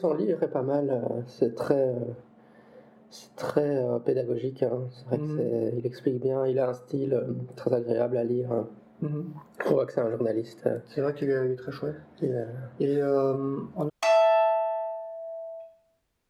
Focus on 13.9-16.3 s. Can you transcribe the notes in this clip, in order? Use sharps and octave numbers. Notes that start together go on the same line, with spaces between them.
E5 A5 E6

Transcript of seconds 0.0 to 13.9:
son livre est pas mal. euh, c'est très, euh, c'est très euh, pédagogique. hein. C'est vrai que Mhm. c'est- il explique bien. Il a un style euh, très agréable à lire. hein. Mhm. On voit que c'est un journaliste. euh, C'est vrai qu'il est, très chouette. euh, Et euh, on